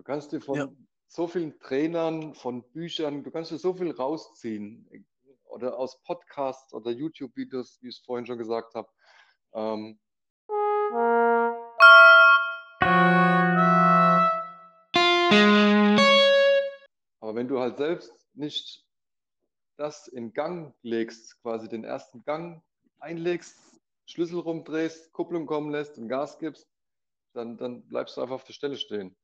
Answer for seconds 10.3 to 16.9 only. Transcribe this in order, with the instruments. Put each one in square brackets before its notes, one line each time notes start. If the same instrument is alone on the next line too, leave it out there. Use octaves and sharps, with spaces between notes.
[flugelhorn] G#4
A#3
[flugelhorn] E5 [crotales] C#6 F6
[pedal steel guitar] F3 F#4 [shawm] C#5
[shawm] E5
[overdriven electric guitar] F4
G#3
C#5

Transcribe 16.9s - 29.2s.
aber wenn du halt selbst nicht das in Gang legst, quasi den ersten Gang einlegst, Schlüssel rumdrehst, Kupplung kommen lässt und Gas gibst, dann, dann bleibst du einfach auf der Stelle stehen.